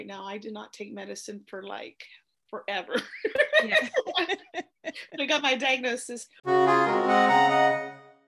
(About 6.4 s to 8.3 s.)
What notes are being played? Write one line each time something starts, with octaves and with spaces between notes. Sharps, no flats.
C#3 F#4
F4 G#4
G#3 C4 F#4 A#4
D#5 F#5
C#3 F#5 A#5
D#5 F#5